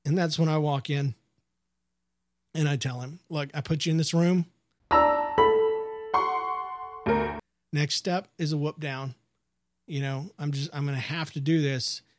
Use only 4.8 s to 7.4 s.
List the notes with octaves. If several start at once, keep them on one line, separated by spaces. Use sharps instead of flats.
D4 A5 A#5 E6
A4 B5
F#5 C6 C#6
D2 A#4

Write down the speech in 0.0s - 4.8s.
and that's when I walk in and I tell him, "Look, I put you in this room.